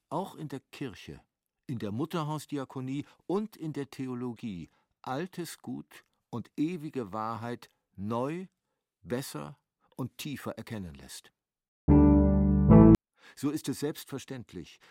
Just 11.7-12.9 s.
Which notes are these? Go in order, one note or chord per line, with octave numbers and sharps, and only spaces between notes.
D2 D3 G3 D4
A1 A2 E3 A3